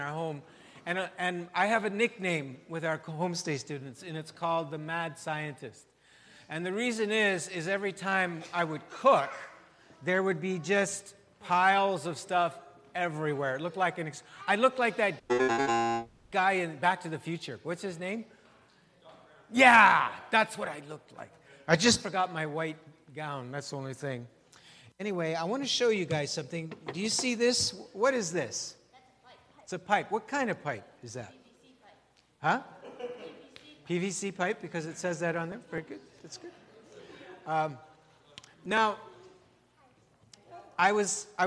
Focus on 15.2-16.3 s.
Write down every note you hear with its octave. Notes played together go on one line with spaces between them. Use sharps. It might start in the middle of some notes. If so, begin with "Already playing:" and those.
B2
C3
A#2
C#3
A#2